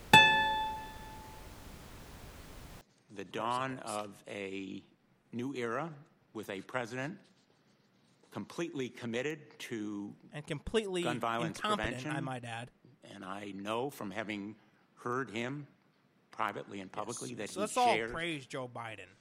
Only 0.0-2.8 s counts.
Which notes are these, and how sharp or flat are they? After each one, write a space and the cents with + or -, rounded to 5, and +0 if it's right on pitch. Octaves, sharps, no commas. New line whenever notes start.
A5 -15